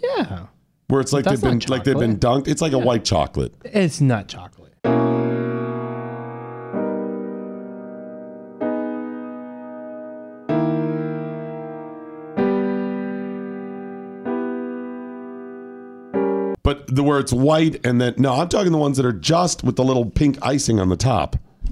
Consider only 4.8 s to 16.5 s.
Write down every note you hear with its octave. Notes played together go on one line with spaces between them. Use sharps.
B2 A#3 C#4 E4
G3 B3 D#4 A#4
B3 D#4 G#4
D#3 A#3 E4
G3 B3 G4
B3 E4 G4 B4
G3 C#4 G4 A#4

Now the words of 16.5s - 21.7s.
But the where it's white and then no, I'm talking the ones that are just with the little pink icing on the top.